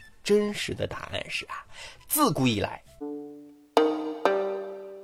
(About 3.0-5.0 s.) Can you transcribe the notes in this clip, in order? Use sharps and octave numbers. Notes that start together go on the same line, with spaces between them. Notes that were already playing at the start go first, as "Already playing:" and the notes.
Already playing: D3
D#3
G3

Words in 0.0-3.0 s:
真实的答案是啊，自古以来，